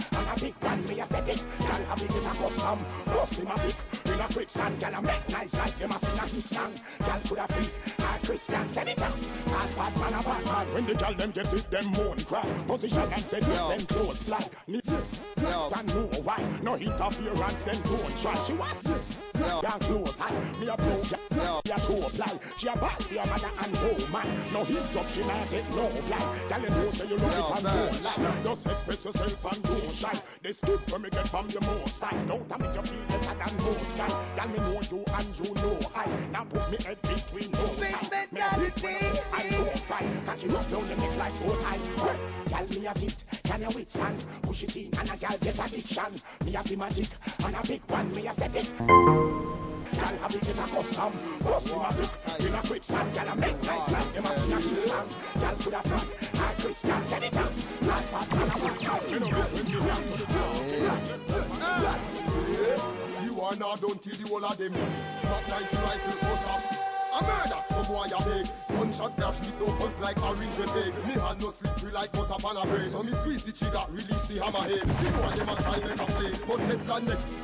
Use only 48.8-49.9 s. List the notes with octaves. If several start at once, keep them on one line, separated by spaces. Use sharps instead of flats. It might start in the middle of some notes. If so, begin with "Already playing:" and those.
Already playing: A#2
F2 C6
D#3